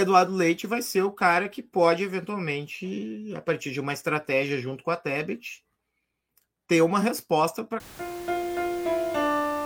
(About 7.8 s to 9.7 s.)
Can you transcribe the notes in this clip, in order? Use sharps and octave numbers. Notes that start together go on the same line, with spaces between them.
F4
F4
F4
E4
D4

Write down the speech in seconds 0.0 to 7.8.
Eduardo Leite vai ser o cara que pode eventualmente, a partir de uma estratégia junto com a Tebet, ter uma resposta para